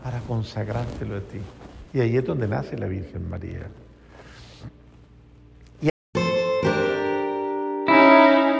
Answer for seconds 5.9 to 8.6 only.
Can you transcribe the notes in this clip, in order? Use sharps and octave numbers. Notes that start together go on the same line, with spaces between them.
A4 C5
D4 G4 A#4
C#4 D#4 E4